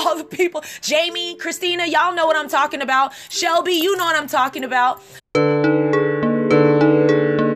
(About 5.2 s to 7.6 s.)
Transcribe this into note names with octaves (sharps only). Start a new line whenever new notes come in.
D3 B4
D#4
G#4
A#3
D3 B4
D#4
G#4
A#3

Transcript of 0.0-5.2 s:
All the people, Jamie, Christina, y'all know what I'm talking about. Shelby, you know what I'm talking about.